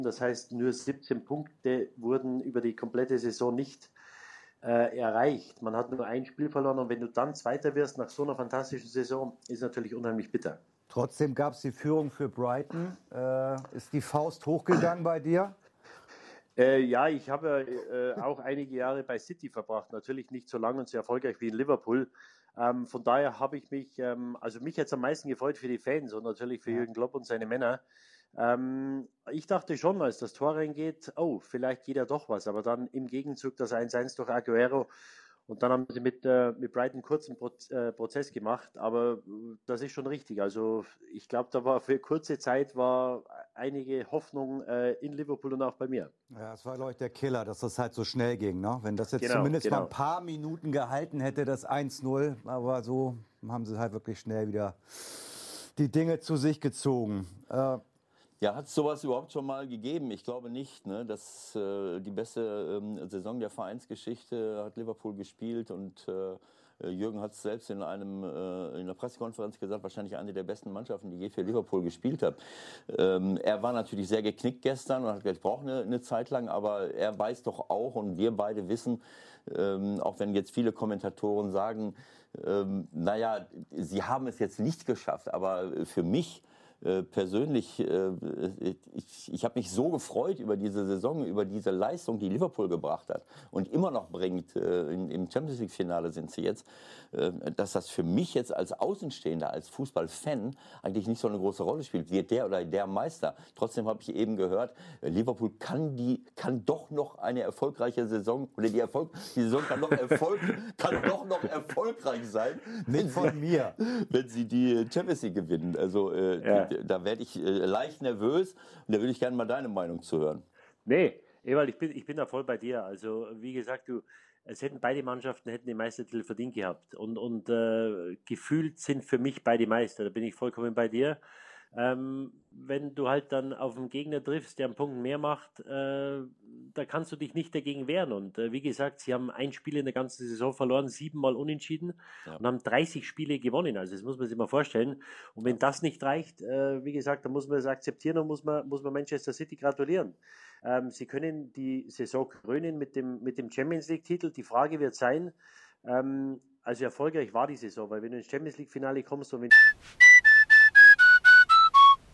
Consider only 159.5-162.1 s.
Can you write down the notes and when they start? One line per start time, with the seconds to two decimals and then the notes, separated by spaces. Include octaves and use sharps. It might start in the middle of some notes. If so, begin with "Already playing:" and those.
159.51 A6
160.01 B6
160.25 A6
160.50 A6
160.75 G#6
160.99 F#6
161.25 F#6
161.50 E6
161.74 C#6